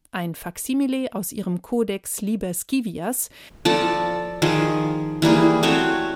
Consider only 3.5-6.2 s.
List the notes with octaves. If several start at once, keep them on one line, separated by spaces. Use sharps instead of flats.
F3 A4 D5
D#3 F3 G#4
E3 G3 A#3 G#4
A3 C4 F#4 C#5